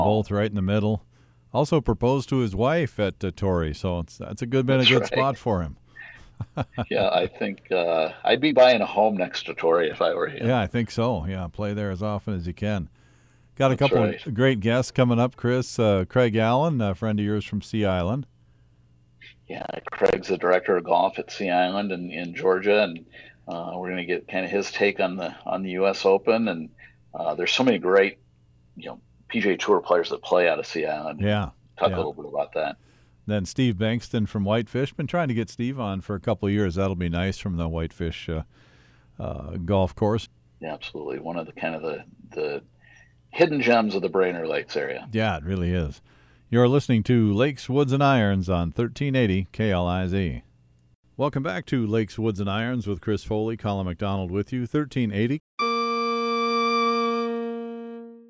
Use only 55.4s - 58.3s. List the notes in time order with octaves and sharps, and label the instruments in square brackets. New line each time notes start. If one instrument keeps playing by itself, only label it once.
[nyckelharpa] A#3 [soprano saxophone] D6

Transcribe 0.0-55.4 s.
them both right in the middle. Also proposed to his wife at uh, Torrey, so it's that's a good been that's a good right. spot for him. yeah, I think uh, I'd be buying a home next to Torrey if I were him. Yeah, I think so. Yeah, play there as often as you can. Got a That's couple right. of great guests coming up, Chris. Uh, Craig Allen, a friend of yours from Sea Island. Yeah, Craig's the director of golf at Sea Island in, in Georgia, and uh, we're going to get kind of his take on the on the U.S. Open. And uh, there's so many great, you know, PGA Tour players that play out of Sea Island. Yeah, talk yeah. a little bit about that. Then Steve Bankston from Whitefish. Been trying to get Steve on for a couple of years. That'll be nice from the Whitefish uh, uh, golf course. Yeah, absolutely. One of the kind of the the hidden gems of the Brainerd Lakes area. Yeah, it really is. You're listening to Lakes, Woods, and Irons on 1380 KLIZ. Welcome back to Lakes, Woods, and Irons with Chris Foley, Colin McDonald with you, 1380